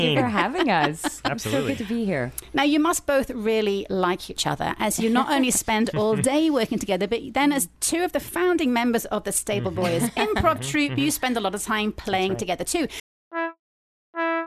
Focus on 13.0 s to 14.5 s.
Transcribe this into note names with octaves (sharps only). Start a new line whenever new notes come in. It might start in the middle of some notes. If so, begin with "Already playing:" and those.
E4
E4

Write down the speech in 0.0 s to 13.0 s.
Thank you for having us. Absolutely. So good to be here. Now, you must both really like each other as you not only spend all day working together, but then, as two of the founding members of the Stable Boys improv troupe, you spend a lot of time playing together too.